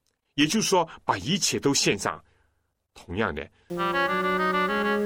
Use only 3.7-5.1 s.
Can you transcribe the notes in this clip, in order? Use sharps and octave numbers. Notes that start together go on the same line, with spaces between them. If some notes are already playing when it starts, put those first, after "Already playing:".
Already playing: F3
G3
C#4
F#3 D4
D4
D#4
D4
G#3 C#4
C#4